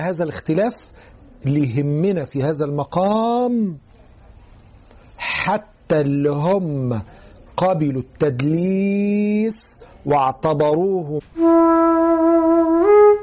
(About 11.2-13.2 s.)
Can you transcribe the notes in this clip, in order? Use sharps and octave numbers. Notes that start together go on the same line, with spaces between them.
E4
G#4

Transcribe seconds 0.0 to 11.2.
هذا الاختلاف اللي يهمنا في هذا المقام حتى اللي هم قبلوا التدليس واعتبروه